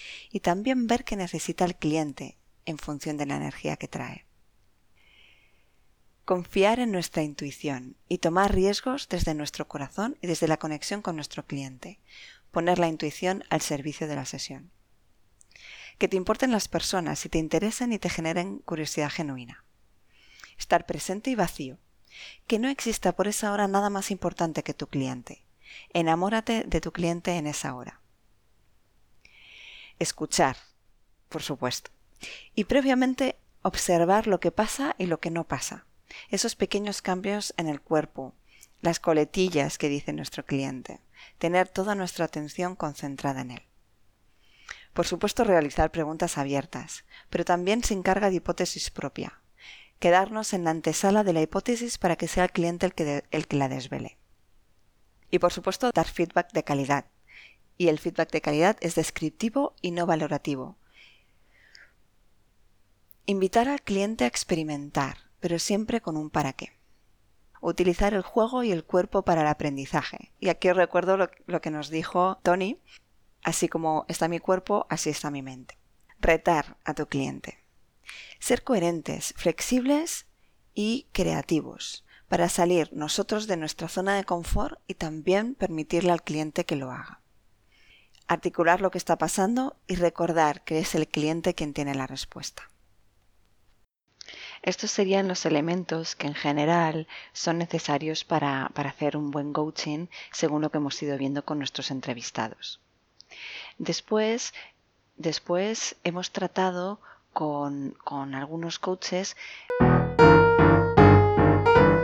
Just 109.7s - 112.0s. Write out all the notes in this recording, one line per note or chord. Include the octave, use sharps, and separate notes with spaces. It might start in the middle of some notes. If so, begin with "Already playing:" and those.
Already playing: B4
E1 E2 B2
G1 G2 E3 A#4
G1 G2 E3
G1 G2 D#3 G#4
G1 G2 D#3
A#4
G1 G2 E3 B4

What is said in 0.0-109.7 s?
y también ver qué necesita el cliente en función de la energía que trae. Confiar en nuestra intuición y tomar riesgos desde nuestro corazón y desde la conexión con nuestro cliente. Poner la intuición al servicio de la sesión. Que te importen las personas y te interesen y te generen curiosidad genuina. Estar presente y vacío que no exista por esa hora nada más importante que tu cliente. Enamórate de tu cliente en esa hora. Escuchar, por supuesto. Y previamente observar lo que pasa y lo que no pasa. Esos pequeños cambios en el cuerpo, las coletillas que dice nuestro cliente. Tener toda nuestra atención concentrada en él. Por supuesto, realizar preguntas abiertas, pero también sin carga de hipótesis propia quedarnos en la antesala de la hipótesis para que sea el cliente el que, el que la desvele. Y por supuesto, dar feedback de calidad. Y el feedback de calidad es descriptivo y no valorativo. Invitar al cliente a experimentar, pero siempre con un para qué. Utilizar el juego y el cuerpo para el aprendizaje. Y aquí recuerdo lo que nos dijo Tony, así como está mi cuerpo, así está mi mente. Retar a tu cliente. Ser coherentes, flexibles y creativos para salir nosotros de nuestra zona de confort y también permitirle al cliente que lo haga. Articular lo que está pasando y recordar que es el cliente quien tiene la respuesta. Estos serían los elementos que en general son necesarios para, para, hacer un buen coaching según lo que hemos ido viendo con nuestros entrevistados. Después, después hemos tratado con, algunos coaches